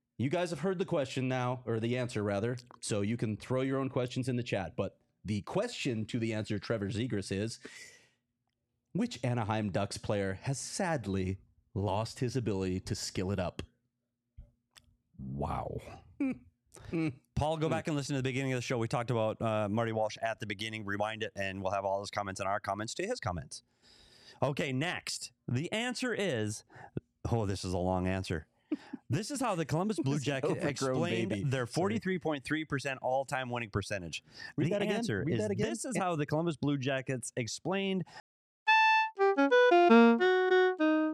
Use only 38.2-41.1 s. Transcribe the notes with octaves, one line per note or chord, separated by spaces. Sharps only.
A5
G4
C#4
B4
F4
A#3
F#4
F#4
D#4